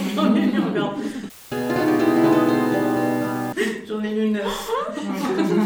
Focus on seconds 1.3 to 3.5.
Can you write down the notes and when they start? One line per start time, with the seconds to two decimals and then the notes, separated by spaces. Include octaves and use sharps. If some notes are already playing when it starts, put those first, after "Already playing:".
1.52 B2 G#4
1.70 F4
1.76 G#3 B3 D#4 F#4
1.88 G4
1.99 B2 E4
2.16 E4
2.24 G#3 B3 D#4
2.32 A4
2.48 B2 C5
2.72 G3 B3
2.96 B2
3.21 G3 B3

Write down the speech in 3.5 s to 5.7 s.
J'en ai lu neuf.